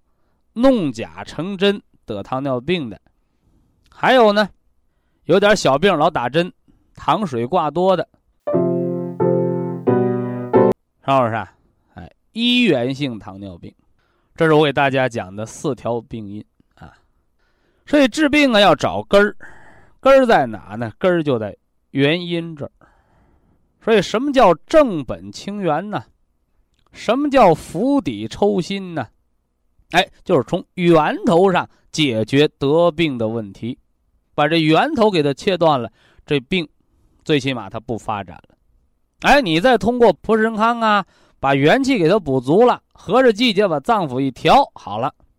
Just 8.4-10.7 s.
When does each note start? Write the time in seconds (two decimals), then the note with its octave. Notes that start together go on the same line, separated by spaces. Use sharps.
8.47 D5
8.52 C3 F3 C4 C5 E5
9.20 C3 F3 C4 A4
9.87 B2 G3 B3 B4
10.53 B2 G3 B3 A4 C5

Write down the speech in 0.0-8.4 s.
弄假成真得糖尿病的，还有呢，有点小病老打针，糖水挂多的，